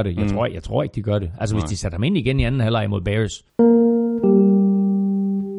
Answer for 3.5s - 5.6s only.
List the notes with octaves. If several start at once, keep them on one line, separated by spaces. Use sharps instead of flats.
A#3 A#4
G3 G4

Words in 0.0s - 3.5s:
det. Jeg, mm. tror, jeg tror ikke, de gør det. Altså, Nej. hvis de sætter ham ind igen i anden halvleg mod Bears,